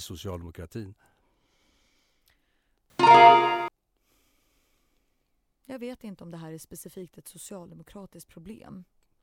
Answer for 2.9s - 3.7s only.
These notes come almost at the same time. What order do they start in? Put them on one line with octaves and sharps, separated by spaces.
F4 A#5 A#4 F5 G#4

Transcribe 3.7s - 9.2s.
Jag vet inte om det här är specifikt ett socialdemokratiskt problem.